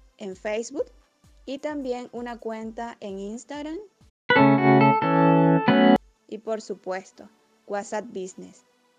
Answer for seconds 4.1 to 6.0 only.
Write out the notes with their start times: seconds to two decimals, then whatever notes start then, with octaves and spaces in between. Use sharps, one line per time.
4.30 B4
4.36 C#3 A3 C#4 A4
4.58 F#4
4.81 A4
5.02 E3 C#4 A4
5.68 F#3 A3 B3 C#4 B4